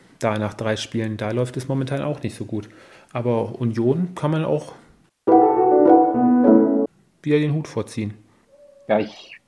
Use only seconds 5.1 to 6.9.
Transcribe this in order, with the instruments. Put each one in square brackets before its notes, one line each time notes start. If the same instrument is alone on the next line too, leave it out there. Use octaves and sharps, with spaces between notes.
[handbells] E4 B4 F#5 [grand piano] G4
[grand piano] A4
F#4
D4
[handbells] E4 B4 F#5
[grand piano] B3
[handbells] A3 E4 A4 C#5 [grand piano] C#4